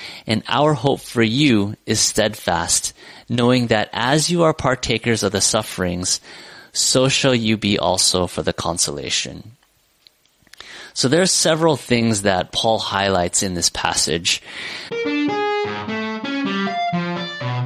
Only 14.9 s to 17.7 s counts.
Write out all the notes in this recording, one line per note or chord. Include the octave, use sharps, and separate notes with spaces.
A#4
D4
G#4
G#2
A3
C#4
G3
F5
F3
D5
B2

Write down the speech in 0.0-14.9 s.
And our hope for you is steadfast, knowing that as you are partakers of the sufferings, so shall you be also for the consolation. So there are several things that Paul highlights in this passage.